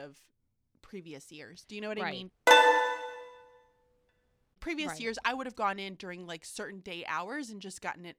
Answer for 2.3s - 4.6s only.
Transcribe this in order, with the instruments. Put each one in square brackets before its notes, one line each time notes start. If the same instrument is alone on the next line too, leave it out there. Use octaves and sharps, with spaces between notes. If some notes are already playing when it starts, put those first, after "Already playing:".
[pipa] B4 A5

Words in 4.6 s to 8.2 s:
Previous right. years, I would have gone in during like certain day hours and just gotten it